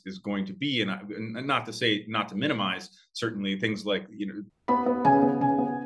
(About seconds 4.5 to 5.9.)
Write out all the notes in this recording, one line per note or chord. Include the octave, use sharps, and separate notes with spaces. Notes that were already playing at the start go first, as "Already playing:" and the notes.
B3 B5
B3
C#3 G#5
B3
C#3 G#5
B3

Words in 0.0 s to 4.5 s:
is going to be, and, I, and, not to say not to minimize certainly things like you know